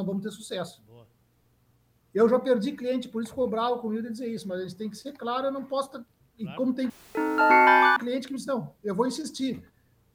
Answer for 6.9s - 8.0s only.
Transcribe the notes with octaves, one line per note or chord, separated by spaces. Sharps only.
C4 D#4 A4
D#5 A5 F6
C4 F#4 A5 C7 C#7
G#5 B5 G6 A6
D6 F#6